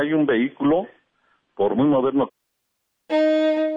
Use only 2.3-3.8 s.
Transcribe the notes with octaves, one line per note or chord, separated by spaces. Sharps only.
D#4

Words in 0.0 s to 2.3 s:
hay un vehículo, por muy moderno